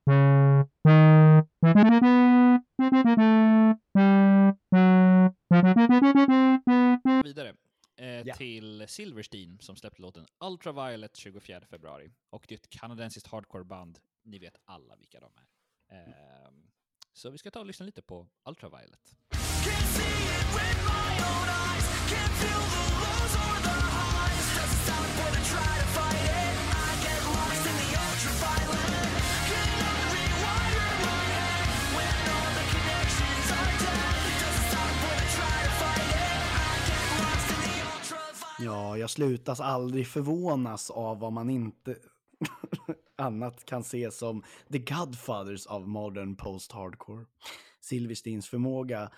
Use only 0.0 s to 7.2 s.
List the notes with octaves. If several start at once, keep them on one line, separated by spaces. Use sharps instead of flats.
C#3
D#3
E3
G#3
A3
A#3
B3
C4
C4
A#3
A3
G3
F#3
F3
F#3
A#3
B3
C#4
C#4
C4
B3
C4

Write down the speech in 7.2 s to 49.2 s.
vidare eh, Ja. till Silverstein som släppte låten Ultraviolet 24 februari. Och det är ett kanadensiskt hardcoreband. Ni vet alla vilka de är. Eh, så vi ska ta och lyssna lite på Ultraviolet. Ja, jag slutas aldrig förvånas av vad man inte annat kan se som the godfathers of modern post-hardcore. Silversteins förmåga